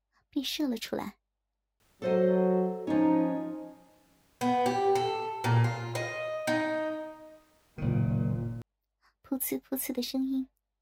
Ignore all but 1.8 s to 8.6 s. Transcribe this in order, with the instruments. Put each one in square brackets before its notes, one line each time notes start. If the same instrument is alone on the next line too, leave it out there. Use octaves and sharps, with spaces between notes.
[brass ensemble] F#3 [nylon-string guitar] A4 C5 D#5
[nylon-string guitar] F3 C#4 [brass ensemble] D#4
[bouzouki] B3
G4
A4
A#2
F4
D#5
D#4
[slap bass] F#1 D#3 [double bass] A#2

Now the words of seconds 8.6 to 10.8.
噗呲噗呲的声音，